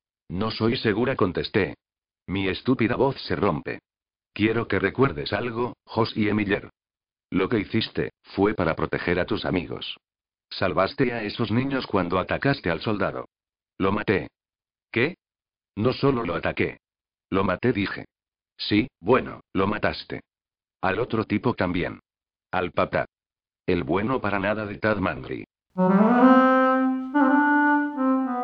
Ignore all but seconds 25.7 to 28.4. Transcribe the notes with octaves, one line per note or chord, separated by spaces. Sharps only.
F#3
G3
A3
B3
C4
D4
C4
D4
C4
B3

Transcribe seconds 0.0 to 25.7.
No soy segura, contesté. Mi estúpida voz se rompe. Quiero que recuerdes algo, y Miller. Lo que hiciste, fue para proteger a tus amigos. Salvaste a esos niños cuando atacaste al soldado. Lo maté. ¿Qué? No solo lo ataqué. Lo maté, dije. Sí, bueno, lo mataste. Al otro tipo también. Al papá. El bueno para nada de Tad Mandry.